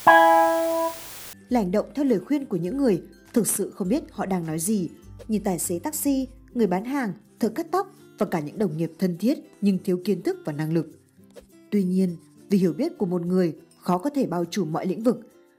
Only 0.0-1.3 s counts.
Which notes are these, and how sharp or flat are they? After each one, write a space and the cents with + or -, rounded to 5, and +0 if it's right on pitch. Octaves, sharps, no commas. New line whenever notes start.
E4 +0 G#5 +0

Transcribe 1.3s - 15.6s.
là hành động theo lời khuyên của những người thực sự không biết họ đang nói gì, như tài xế taxi, người bán hàng, thợ cắt tóc và cả những đồng nghiệp thân thiết nhưng thiếu kiến thức và năng lực. Tuy nhiên, vì hiểu biết của một người khó có thể bao trùm mọi lĩnh vực.